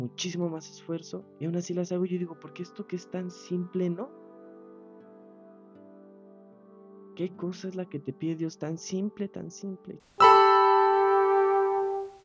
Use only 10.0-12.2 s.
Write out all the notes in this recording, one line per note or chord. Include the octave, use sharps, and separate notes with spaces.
G4 A4 B5 E6